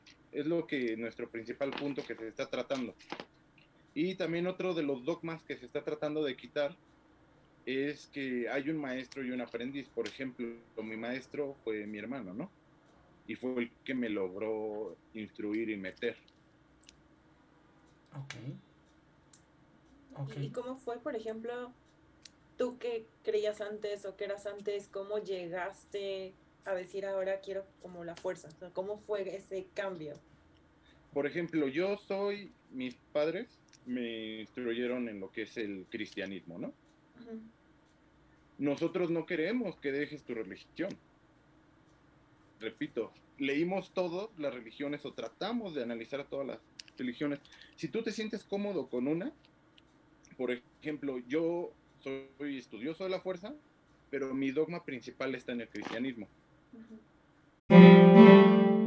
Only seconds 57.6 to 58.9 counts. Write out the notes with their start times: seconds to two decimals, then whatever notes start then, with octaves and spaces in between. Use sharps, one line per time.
57.71 F3 G3
58.15 G3 A3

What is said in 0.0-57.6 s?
Es lo que nuestro principal punto que se está tratando. Y también otro de los dogmas que se está tratando de quitar es que hay un maestro y un aprendiz. Por ejemplo, mi maestro fue mi hermano, ¿no? Y fue el que me logró instruir y meter. Ok. okay. ¿Y cómo fue, por ejemplo, tú que creías antes o que eras antes, cómo llegaste a decir ahora quiero como la fuerza? O sea, ¿Cómo fue ese cambio? Por ejemplo, yo soy, mis padres me instruyeron en lo que es el cristianismo, ¿no? Nosotros no queremos que dejes tu religión. Repito, leímos todas las religiones o tratamos de analizar todas las religiones. Si tú te sientes cómodo con una, por ejemplo, yo soy estudioso de la fuerza, pero mi dogma principal está en el cristianismo.